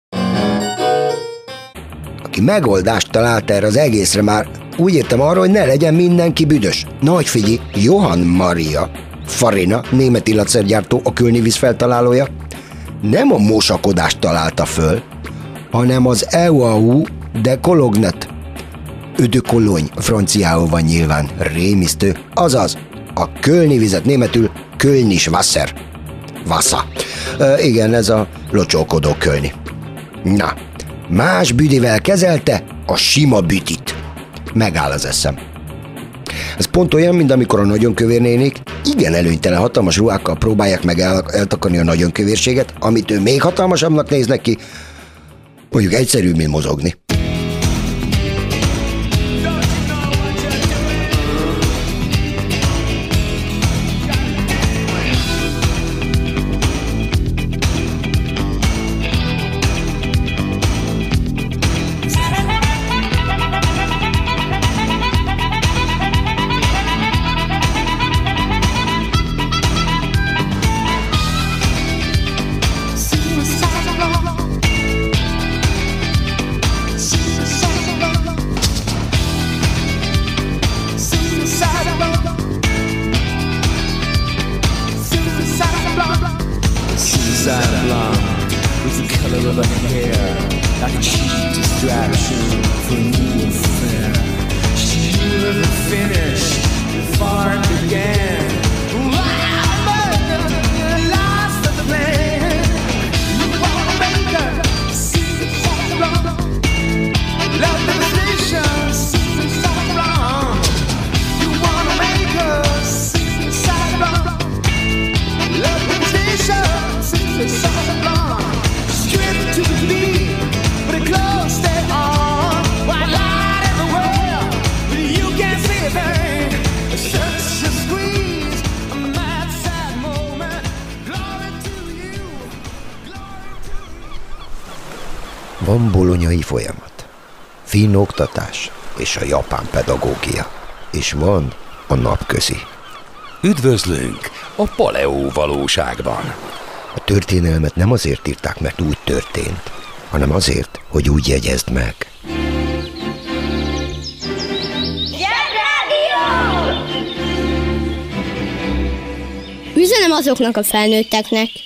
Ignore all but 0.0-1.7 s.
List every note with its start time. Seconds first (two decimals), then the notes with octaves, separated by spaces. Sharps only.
0.13 F#2 A#2 C4
0.33 E2 G#2 B2 G3 C#4
0.60 F#5 A#5
0.77 D3 B3 D#4 F#4
1.09 A#4
1.48 C4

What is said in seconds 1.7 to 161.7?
aki megoldást talált erre az egészre már úgy értem arra, hogy ne legyen mindenki büdös. Nagy figyelj, Johann Maria Farina, német illatszergyártó, a kölnivíz feltalálója, nem a mosakodást találta föl, hanem az EUAU de Colognet. Ödökolony, franciául van nyilván, rémisztő, azaz a kölni vizet németül Kölnis Wasser. Vassa. E, igen, ez a locsókodó kölni. Na, más büdivel kezelte a sima bütit. Megáll az eszem. Ez pont olyan, mint amikor a nagyon kövér nénik igen előnytelen hatalmas ruhákkal próbálják meg el, eltakarni a nagyon kövérséget, amit ő még hatalmasabbnak néznek ki, mondjuk egyszerűbb, mint mozogni. hair like a cheap distraction for new affair. She knew the finish before it began. Van bolonyai folyamat, finn oktatás és a japán pedagógia. És van a napközi. Üdvözlünk a Paleó valóságban. A történelmet nem azért írták, mert úgy történt, hanem azért, hogy úgy jegyezd meg. Üzenem azoknak a felnőtteknek,